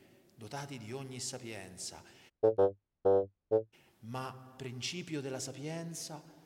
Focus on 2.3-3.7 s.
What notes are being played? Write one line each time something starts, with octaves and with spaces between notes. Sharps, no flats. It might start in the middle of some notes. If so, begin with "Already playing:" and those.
A2
G2
G2
A2